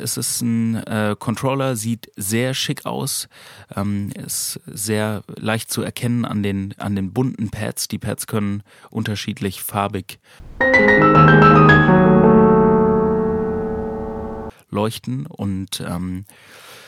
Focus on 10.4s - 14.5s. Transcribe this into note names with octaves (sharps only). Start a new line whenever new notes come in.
C4 A#6
B6
G#3
A#6
D#3 E6
D#2 E6
G6
G#3
E6
D#2 D#6
D#2 G#6
F#3
A3
A3